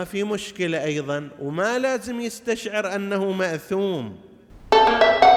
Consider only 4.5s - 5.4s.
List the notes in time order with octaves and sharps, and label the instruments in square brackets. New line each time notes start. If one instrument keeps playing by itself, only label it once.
[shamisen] A4
A#3
E5
F#5